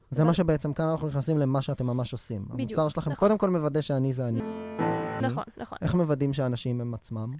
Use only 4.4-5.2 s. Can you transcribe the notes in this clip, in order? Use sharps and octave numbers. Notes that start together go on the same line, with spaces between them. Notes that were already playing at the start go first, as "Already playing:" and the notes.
Already playing: F2 A3
A1 A2 E3